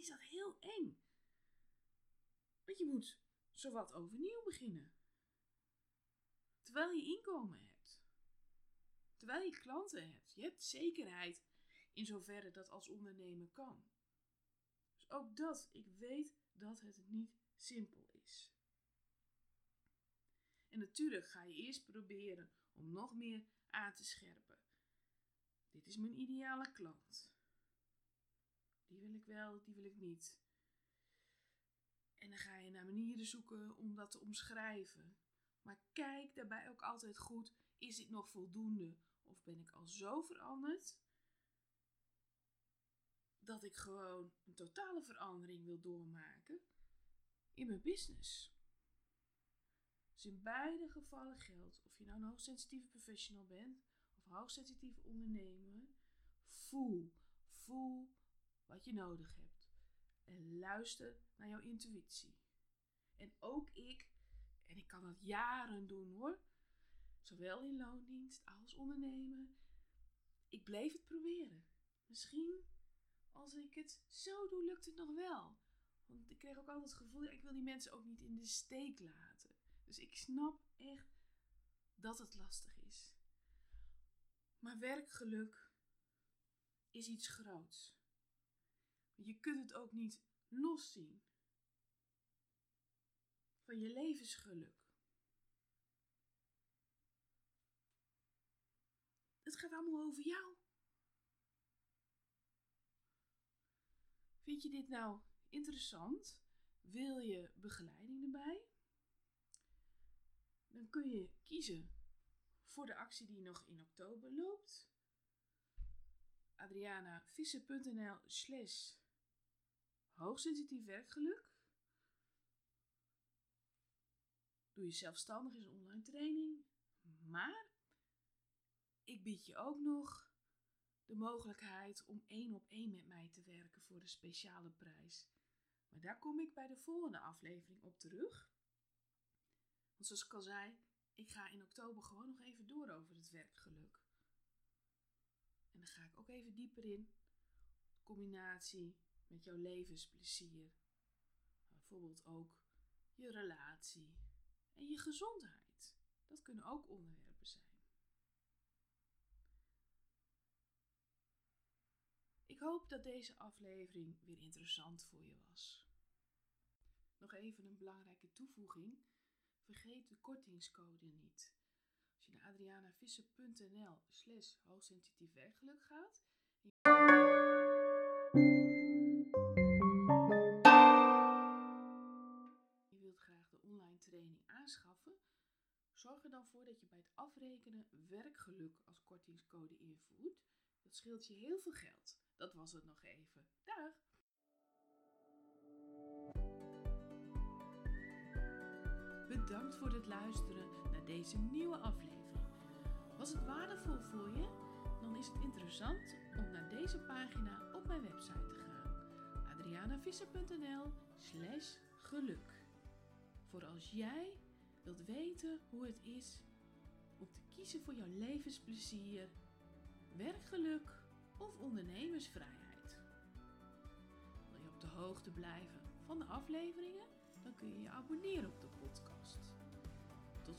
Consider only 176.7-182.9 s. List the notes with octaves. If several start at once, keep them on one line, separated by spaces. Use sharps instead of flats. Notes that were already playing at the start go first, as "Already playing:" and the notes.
D4
C#5
C#3 C4 D4 C7
G2 C5
G1 C#2 F#2 F#3 C5 C7
G3 C#6
C#3 C#4 D5 A5 A#5
G#3 G#4 D#5 A6
B3 D4 A#4 C5 A5